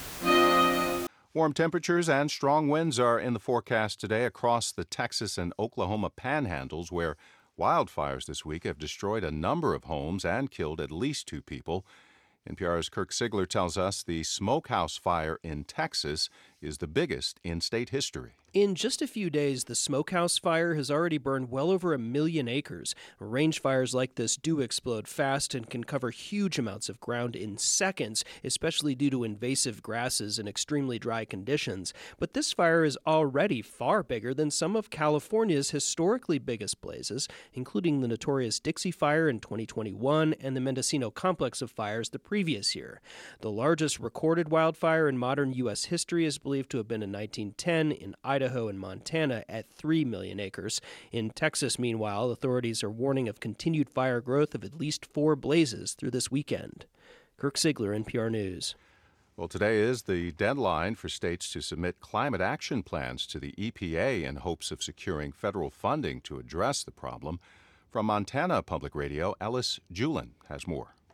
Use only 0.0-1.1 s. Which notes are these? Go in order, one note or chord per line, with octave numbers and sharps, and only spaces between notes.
F3 C4 D4 D#5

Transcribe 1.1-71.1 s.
Warm temperatures and strong winds are in the forecast today across the Texas and Oklahoma panhandles, where wildfires this week have destroyed a number of homes and killed at least two people. NPR's Kirk Siegler tells us the smokehouse fire in Texas is the biggest in state history. In just a few days, the smokehouse fire has already burned well over a million acres. Range fires like this do explode fast and can cover huge amounts of ground in seconds, especially due to invasive grasses and extremely dry conditions. But this fire is already far bigger than some of California's historically biggest blazes, including the notorious Dixie Fire in 2021 and the Mendocino complex of fires the previous year. The largest recorded wildfire in modern U.S. history is believed to have been in 1910 in Idaho and Montana at 3 million acres. In Texas, meanwhile, authorities are warning of continued fire growth of at least four blazes through this weekend. Kirk Siegler, NPR News. Well, today is the deadline for states to submit climate action plans to the EPA in hopes of securing federal funding to address the problem. From Montana Public Radio, Ellis Julin has more.